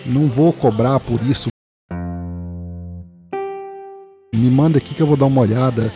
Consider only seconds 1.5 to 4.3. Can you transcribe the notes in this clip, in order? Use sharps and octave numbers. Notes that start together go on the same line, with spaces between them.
F2
G4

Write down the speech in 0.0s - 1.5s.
Não vou cobrar por isso.